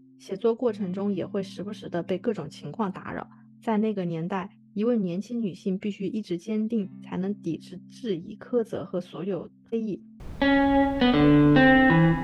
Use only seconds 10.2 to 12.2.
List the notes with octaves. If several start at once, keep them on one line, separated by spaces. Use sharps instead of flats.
C#4
B3
D3
C4
E3